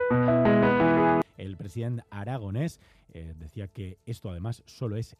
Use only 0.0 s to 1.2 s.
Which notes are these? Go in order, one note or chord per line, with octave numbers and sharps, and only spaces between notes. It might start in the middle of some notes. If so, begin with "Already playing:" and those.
Already playing: B4
B2
E4
G#3
B3
E3
G#4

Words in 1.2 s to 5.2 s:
el presidente aragonés. Eh, decía que esto además solo es